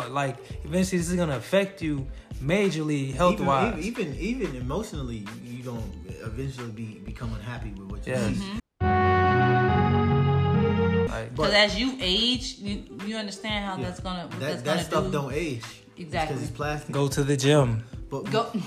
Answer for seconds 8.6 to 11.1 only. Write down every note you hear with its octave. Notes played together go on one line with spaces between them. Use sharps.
F#2 F3 G#3 C#4 F#4
B2 G#3 C#4
F#2 C#3 F#3 A#3 G#4
F#2 C#3 F3
F#2 F3 G#3 A#4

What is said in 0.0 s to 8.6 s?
Like eventually this is gonna affect you majorly health wise. even even emotionally, you gonna eventually be become unhappy with what you Yes, see.